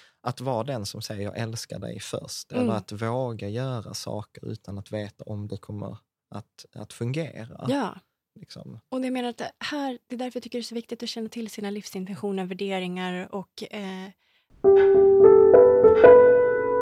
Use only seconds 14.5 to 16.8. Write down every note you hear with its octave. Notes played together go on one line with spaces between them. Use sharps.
G4
G4
G4
A4
B4
A4
B4